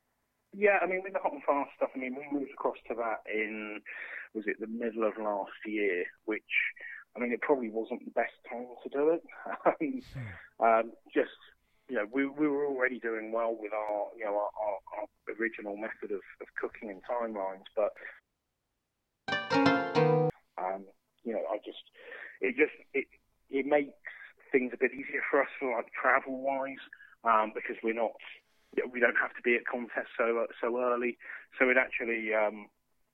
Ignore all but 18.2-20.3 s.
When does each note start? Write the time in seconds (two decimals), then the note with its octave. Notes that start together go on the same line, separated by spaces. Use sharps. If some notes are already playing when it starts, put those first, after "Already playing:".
19.28 D5 G5
19.50 C#4 A#4 C5
19.66 F4 A4 C5 F5 C6
19.95 D#3 A#3 B3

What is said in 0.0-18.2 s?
Yeah, I mean, with the hot and fast stuff, I mean, we moved across to that in, was it the middle of last year, which, I mean, it probably wasn't the best time to do it. Hmm. um, just, you know, we, we were already doing well with our, you know, our, our, our original method of, of cooking and timelines, but,